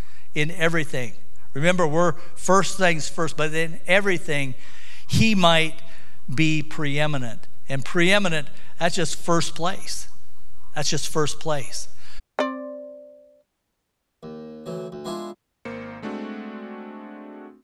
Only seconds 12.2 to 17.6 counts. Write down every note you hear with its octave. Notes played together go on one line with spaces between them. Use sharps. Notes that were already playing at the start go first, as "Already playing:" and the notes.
C4 D5
D#2
D2 E3 F#3
D2
G#3 B3 D4 E4 F4 G#4
G#1 A#3 C5 C#7
G#3 A3 C4 D4 F#4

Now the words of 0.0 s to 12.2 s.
in everything. Remember, we're first things first, but in everything, he might be preeminent. And preeminent, that's just first place. That's just first place.